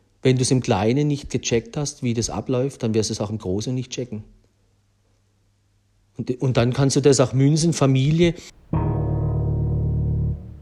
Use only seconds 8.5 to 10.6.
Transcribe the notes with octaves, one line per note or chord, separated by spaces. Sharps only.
D1 D#3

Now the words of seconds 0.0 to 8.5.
wenn du es im Kleinen nicht gecheckt hast, wie das abläuft, dann wirst du es auch im Großen nicht checken. Und, und dann kannst du das auch münzen, Familie.